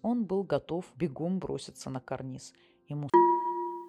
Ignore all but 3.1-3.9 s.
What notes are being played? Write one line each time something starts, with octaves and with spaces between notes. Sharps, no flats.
F4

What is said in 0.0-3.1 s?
Он был готов бегом броситься на карниз. Ему